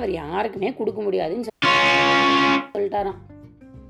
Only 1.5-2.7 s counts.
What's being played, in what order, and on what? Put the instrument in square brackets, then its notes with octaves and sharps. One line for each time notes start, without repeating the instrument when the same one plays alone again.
[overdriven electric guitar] C#4 F4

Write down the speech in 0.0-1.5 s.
அவர் யாருக்குமே கொடுக்க முடியாதுன்னு